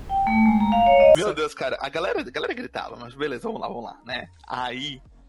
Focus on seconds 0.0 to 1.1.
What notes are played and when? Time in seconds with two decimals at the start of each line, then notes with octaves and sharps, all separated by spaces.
0.09 G5
0.27 A3
0.46 G#3
0.60 A#5
0.72 F5
0.86 C#5
1.00 D#5